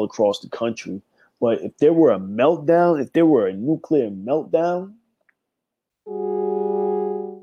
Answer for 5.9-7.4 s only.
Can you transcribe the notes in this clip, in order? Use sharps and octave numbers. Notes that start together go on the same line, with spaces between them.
G3 F#4 G#4